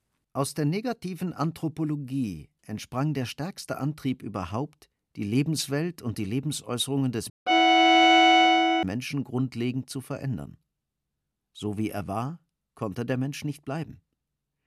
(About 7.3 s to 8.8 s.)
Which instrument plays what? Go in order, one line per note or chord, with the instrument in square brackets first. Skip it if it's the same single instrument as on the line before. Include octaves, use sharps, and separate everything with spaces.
[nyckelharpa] E4 F#5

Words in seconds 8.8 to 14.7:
Menschen grundlegend zu verändern. So wie er war, konnte der Mensch nicht bleiben.